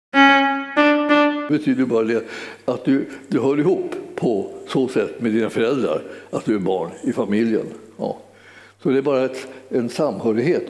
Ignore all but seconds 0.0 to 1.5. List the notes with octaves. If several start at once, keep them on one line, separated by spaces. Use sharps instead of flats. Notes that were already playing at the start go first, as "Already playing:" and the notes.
C#4
D4
D4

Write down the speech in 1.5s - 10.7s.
betyder bara det att du, du hör ihop på så sätt med dina föräldrar, att du är barn i familjen. Ja. Så det är bara ett, en samhörighet.